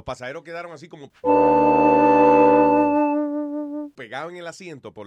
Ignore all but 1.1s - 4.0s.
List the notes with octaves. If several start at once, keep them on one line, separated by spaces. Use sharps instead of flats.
D#2 D4 B4 A5